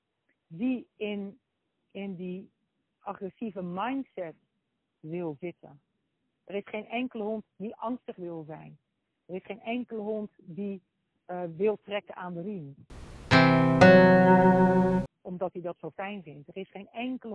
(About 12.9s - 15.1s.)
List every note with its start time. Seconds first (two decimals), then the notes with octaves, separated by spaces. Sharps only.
13.31 C3 E3 C4
13.81 F#3